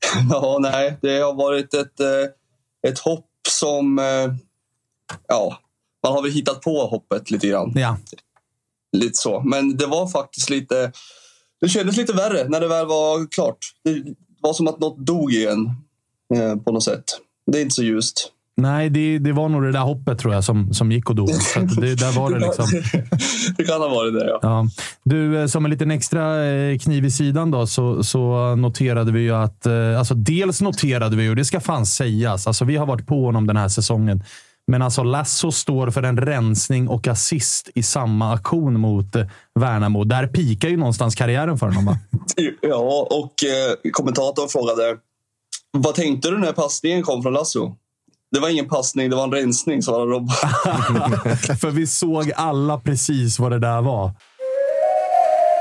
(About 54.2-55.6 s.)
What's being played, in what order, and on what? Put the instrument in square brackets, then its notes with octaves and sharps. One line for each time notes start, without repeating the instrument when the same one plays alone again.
[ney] C5
C#5
D#5
F#5
F#5
F5
D#5
F5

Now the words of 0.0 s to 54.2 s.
Ja, nej, det har varit ett, eh, ett hopp som... eh, Ja, man har väl hittat på hoppet lite grann. Ja. Lite så. Men det var faktiskt lite... Det kändes lite värre när det väl var klart. Det var som att något dog igen eh, på något sätt. Det är inte så ljust. Nej, det, det var nog det där hoppet tror jag som, som gick och dog. Så det, där var det liksom. det kan ha varit det, ja. Ja. Du, eh, som en liten extra eh, kniv i sidan då, så, så noterade vi ju att... eh, Alltså dels noterade vi, och det ska fan sägas, alltså vi har varit på honom den här säsongen. Men alltså Lasso står för en rensning och assist i samma aktion mot Värnamo. Där pikar ju någonstans karriären för honom, va? Ja, och eh, kommentatorn frågade vad tänkte du när passningen kom från Lasso? Det var ingen passning, det var en rensning, svarade Robban. För vi såg alla precis vad det där var.